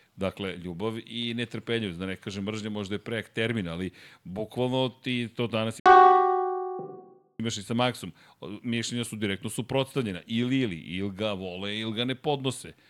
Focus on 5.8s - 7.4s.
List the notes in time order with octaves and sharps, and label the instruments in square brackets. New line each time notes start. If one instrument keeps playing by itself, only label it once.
[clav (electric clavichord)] F#4 G4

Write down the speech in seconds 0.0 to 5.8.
Dakle, ljubav i netrpeljivost, da ne kažem mržnja, možda je prejak termin, ali bukvalno ti to danas